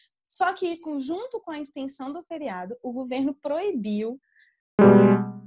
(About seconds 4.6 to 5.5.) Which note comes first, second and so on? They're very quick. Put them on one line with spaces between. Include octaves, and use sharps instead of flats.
G#3 G3 B2